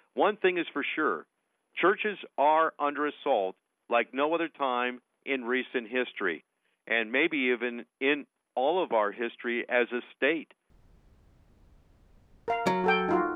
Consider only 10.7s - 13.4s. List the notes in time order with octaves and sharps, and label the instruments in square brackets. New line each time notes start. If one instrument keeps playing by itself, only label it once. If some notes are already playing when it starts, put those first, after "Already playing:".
[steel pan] A#4 F5
[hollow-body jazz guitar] F#3
[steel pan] F#4 A4 G5
D#4 F4 F#4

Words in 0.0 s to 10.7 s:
One thing is for sure churches are under assault like no other time in recent history, and maybe even in all of our history as a state.